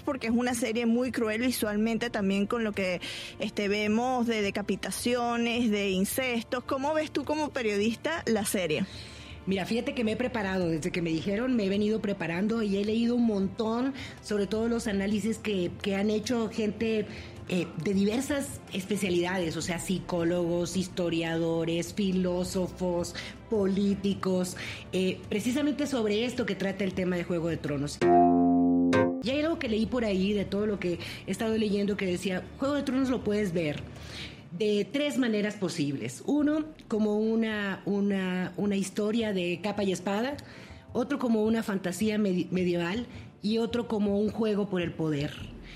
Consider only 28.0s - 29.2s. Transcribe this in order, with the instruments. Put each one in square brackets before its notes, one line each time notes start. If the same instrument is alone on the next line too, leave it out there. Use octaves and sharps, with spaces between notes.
[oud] F2
G#2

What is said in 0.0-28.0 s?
Porque es una serie muy cruel visualmente también con lo que este, vemos de decapitaciones, de incestos. ¿Cómo ves tú como periodista la serie? Mira, fíjate que me he preparado, desde que me dijeron me he venido preparando y he leído un montón sobre todos los análisis que, que han hecho gente eh, de diversas especialidades, o sea, psicólogos, historiadores, filósofos, políticos, eh, precisamente sobre esto que trata el tema de Juego de Tronos.